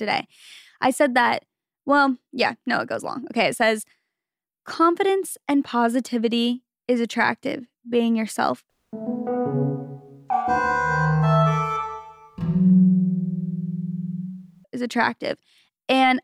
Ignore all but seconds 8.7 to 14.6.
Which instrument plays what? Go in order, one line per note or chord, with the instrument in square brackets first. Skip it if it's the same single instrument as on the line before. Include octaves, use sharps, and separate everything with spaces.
[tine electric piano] A3
B3
B3
C#3
[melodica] A#3 [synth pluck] F#5
[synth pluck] D2 [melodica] B4 C5
[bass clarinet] D#3
[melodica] E5 A5
A4 D6
[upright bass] E3 F#3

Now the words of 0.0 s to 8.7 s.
today. I said that, well, yeah, no, it goes long. Okay, it says confidence and positivity is attractive. Being yourself